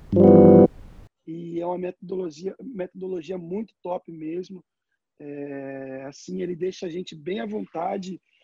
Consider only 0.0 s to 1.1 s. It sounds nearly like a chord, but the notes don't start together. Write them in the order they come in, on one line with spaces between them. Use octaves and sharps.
G2 F3 G3 B3 E3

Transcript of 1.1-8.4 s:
e é uma metodologia, metodologia muito top mesmo. É, assim, ele deixa a gente bem à vontade